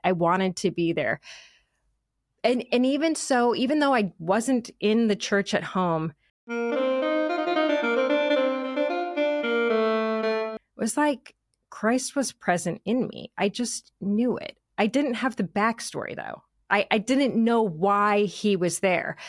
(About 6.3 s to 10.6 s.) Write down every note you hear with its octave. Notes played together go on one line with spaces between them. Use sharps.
A#3
D4
C4
D#4
F4
D#4
F4
D#4
D4
A#3
C4
D4
D4
C4
C4
D4
F4
D4
A#3
A3
A3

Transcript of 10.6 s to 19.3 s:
it was like Christ was present in me. I just knew it. I didn't have the backstory though. I, I didn't know why he was there.